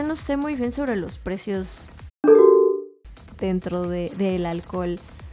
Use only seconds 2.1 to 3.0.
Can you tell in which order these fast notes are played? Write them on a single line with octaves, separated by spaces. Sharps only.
D4 A4 A#4 G4 F#4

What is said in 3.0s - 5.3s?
dentro de- del alcohol